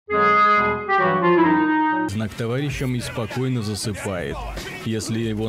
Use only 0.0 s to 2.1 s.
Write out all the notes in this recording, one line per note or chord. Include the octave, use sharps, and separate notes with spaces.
F2 D3 F#3 G#3 G#4
E2 B2 G3
G4
G2 E3 F#3 G3 F#4
F3 F4
E4
F#2 D#3 G3 D#4
A#2 F#3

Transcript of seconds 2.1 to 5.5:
знак товарищам и спокойно засыпает. Если его